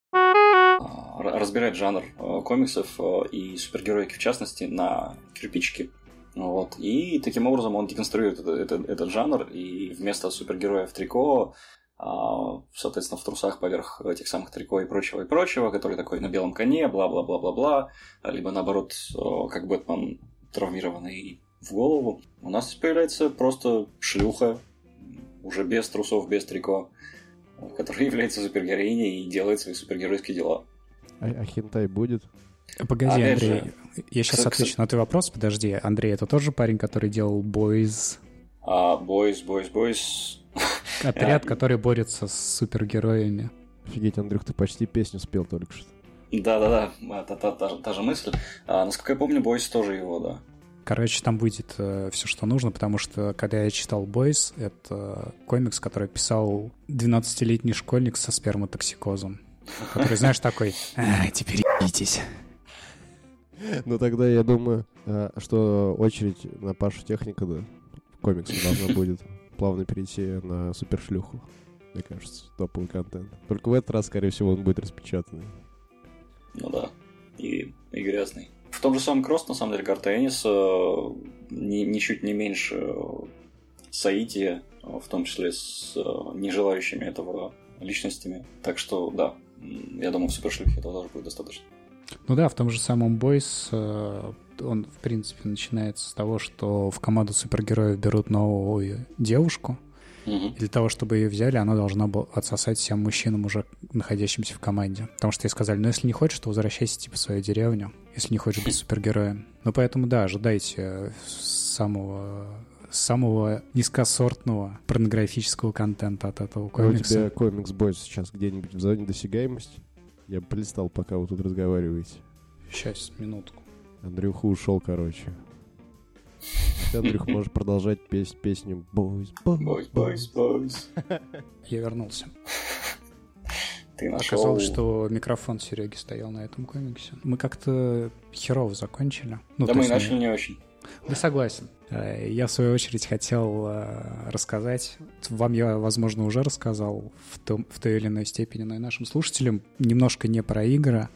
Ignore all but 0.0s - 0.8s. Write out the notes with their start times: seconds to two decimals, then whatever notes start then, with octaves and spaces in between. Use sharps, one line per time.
0.14 F#4
0.34 G#4
0.53 F#4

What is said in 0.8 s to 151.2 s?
разбирать жанр комиксов и супергероики в частности на кирпичики. Вот. И таким образом он деконструирует этот, этот, этот жанр, и вместо супергероя в трико соответственно, в трусах поверх этих самых трико и прочего, и прочего, который такой на белом коне, бла-бла-бла-бла-бла, либо наоборот, как Бэтмен травмированный в голову. У нас появляется просто шлюха, уже без трусов, без трико, которая является супергероиней и делает свои супергеройские дела. А, а хентай будет? Погоди, Опять Андрей, же, я сейчас к... отвечу на твой вопрос. Подожди, Андрей, это тоже парень, который делал Boys? А, Boys, Boys, Boys Отряд, который борется с супергероями. Офигеть, Андрюх, ты почти песню спел только что. Да-да-да, это та, та, та же мысль. А, насколько я помню, Бойс тоже его, да. Короче, там выйдет э, все, что нужно, потому что, когда я читал Бойс, это комикс, который писал 12-летний школьник со сперматоксикозом. Который, знаешь, такой, а, теперь идитесь. Ну тогда я думаю, э, что очередь на Пашу Техника, да, комикса должна будет плавно перейти на супершлюху. Мне кажется, топовый контент. Только в этот раз, скорее всего, он будет распечатанный. Ну да, и, и грязный. В том же самом Кросс, на самом деле, карта э, ни, ничуть не меньше э, Саити, э, в том числе с нежелающими этого личностями. Так что, да, я думаю, в супершлюхе этого тоже будет достаточно. Ну да, в том же самом Бойс он, в принципе, начинается с того, что в команду супергероев берут новую девушку, И для того, чтобы ее взяли, она должна была отсосать всем мужчинам, уже находящимся в команде. Потому что ей сказали, ну, если не хочешь, то возвращайся, типа, в свою деревню, если не хочешь быть супергероем. Ну, поэтому, да, ожидайте самого самого низкосортного порнографического контента от этого А у комикса. тебя комикс Бойс сейчас где-нибудь в зоне досягаемости? Я полистал, пока вы тут разговариваете. Сейчас, минутку. Андрюха ушел, короче. Ты, Андрюх, можешь продолжать петь песню Boys, Boys, бойс, бойс. Я вернулся. Ты нашел... Оказалось, что микрофон Сереги стоял на этом комиксе. Мы как-то херово закончили. Ну, Да мы и есть, начали не очень. Да согласен. Э, Я, в свою очередь, хотел э, рассказать. Вам я, возможно, уже рассказал в, том, в той или иной степени, но и нашим слушателям немножко не про игры.